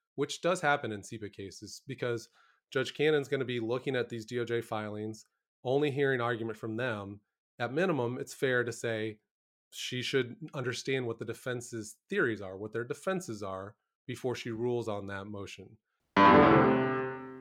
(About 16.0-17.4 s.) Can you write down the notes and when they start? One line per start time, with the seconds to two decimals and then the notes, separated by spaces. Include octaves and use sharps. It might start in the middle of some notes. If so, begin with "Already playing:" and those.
16.17 G2
16.25 E2
16.34 D3
16.42 A2
16.51 C3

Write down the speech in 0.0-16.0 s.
which does happen in CIPA cases because Judge Cannon's going to be looking at these DOJ filings, only hearing argument from them. At minimum, it's fair to say she should understand what the defense's theories are, what their defenses are, before she rules on that motion.